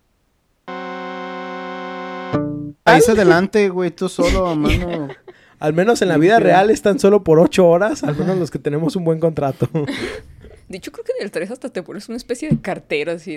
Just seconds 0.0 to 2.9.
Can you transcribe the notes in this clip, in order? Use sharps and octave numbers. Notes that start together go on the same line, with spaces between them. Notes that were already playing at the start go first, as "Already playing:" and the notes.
F#3 C4
A#1 D3 D4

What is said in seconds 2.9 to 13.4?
país adelante, güey, tú solo, mano. Al menos en la vida real están solo por ocho horas, al menos los que tenemos un buen contrato. De hecho, creo que en el 3 hasta te pones una especie de cartero así